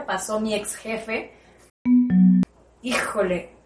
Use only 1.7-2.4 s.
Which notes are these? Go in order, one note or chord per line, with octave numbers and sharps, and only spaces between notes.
B3
F#3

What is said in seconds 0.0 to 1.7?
pasó mi ex jefe,